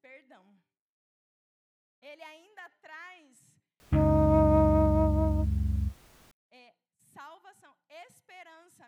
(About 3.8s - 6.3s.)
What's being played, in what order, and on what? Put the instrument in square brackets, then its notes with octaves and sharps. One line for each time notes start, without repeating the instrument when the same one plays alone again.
[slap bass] C#2 F#2 [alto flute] D#4